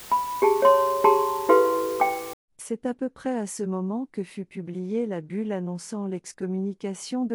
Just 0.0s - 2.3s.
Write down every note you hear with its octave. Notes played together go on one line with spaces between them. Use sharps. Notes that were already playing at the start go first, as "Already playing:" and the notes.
B5
G4 G#4 A5
C#5 C6
G4 G#4 A5 A#5 C6
E4 G4 A4 B4 F5 C6
G5 D6